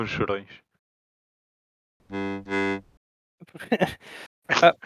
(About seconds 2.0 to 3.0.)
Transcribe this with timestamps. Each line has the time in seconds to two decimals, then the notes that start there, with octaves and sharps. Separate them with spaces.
2.12 G2
2.49 G2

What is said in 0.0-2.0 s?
uns chorões?